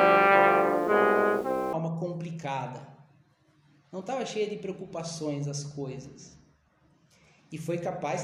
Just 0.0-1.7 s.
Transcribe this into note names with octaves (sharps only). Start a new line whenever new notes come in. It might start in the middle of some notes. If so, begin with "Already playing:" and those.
Already playing: D2 D3 F3 G3
D2 D3 F3
C2 B2 G#3
C2 C4